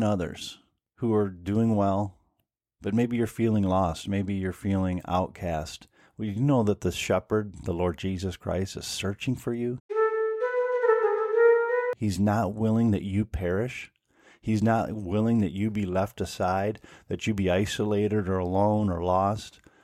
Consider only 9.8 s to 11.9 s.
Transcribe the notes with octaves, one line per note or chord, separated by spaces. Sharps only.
G#4
A4
B4
B4
B4
A#4
A4
G#4
A4
A#4
B4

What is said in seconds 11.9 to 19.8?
He's not willing that you perish. He's not willing that you be left aside, that you be isolated or alone or lost,